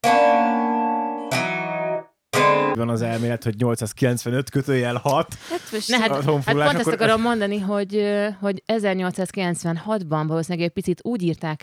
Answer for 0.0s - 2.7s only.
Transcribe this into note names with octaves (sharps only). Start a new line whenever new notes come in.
A#3 B3 C#4 D4
E3 F#3 D#4
D3 G#3 B3 C4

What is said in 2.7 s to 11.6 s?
van az elmélet, hogy 895 kötőjel 6. Hát most Ne, hát, hát pont ezt akkor- akarom mondani, hogy, hogy 1896-ban valószínűleg egy picit úgy írták